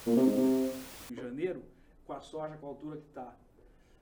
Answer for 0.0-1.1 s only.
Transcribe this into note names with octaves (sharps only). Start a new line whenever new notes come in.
A#2
C3
G#2
C3